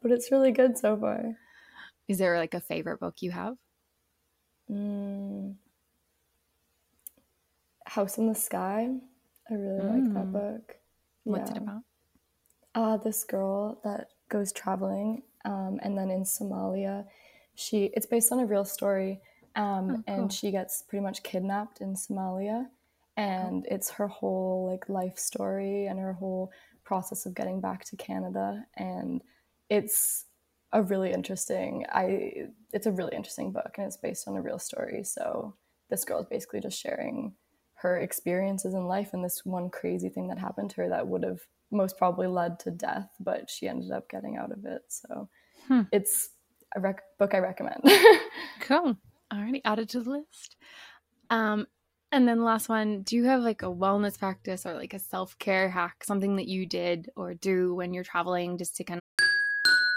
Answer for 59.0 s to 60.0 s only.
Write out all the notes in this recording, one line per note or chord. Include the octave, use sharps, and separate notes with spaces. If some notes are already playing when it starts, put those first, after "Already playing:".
G#6
F#6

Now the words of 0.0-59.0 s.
But it's really good so far. Is there like a favorite book you have? Mm. House in the Sky. I really like that Mm. book. What's it about? uh, this girl that goes traveling um, and then in somalia she it's based on a real story um, Oh, cool. and she gets pretty much kidnapped in somalia and it's her whole like life story and her whole process of getting back to canada and it's a really interesting i it's a really interesting book and it's based on a real story so this girl is basically just sharing her experiences in life and this one crazy thing that happened to her that would have most probably led to death, but she ended up getting out of it. So Hmm. it's a rec- book I recommend. Cool. Already added to the list. Um, and then the last one, do you have like a wellness practice or like a self care hack, something that you did or do when you're traveling just to kind